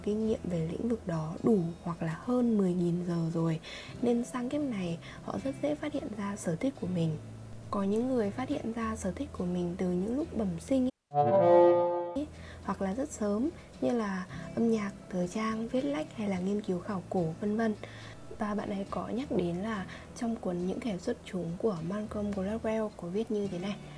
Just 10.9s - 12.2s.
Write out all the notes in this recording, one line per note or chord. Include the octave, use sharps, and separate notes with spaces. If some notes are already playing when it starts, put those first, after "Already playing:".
D3
A#2
G3
F3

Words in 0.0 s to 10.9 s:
kinh nghiệm về lĩnh vực đó đủ hoặc là hơn 10.000 giờ rồi. Nên sang kiếp này, họ rất dễ phát hiện ra sở thích của mình có những người phát hiện ra sở thích của mình từ những lúc bẩm sinh